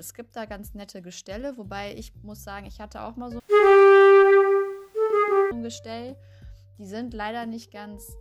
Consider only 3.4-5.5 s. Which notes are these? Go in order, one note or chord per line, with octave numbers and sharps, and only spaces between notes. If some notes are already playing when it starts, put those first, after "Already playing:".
G#4
G4
A4
G#4
G4